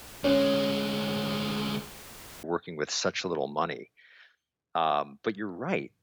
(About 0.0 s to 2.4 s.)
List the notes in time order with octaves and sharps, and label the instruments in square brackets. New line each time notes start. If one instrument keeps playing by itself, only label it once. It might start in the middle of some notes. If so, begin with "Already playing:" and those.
[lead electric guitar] D2 G#3 [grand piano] C#4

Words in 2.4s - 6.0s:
working with such little money. Um, but you're right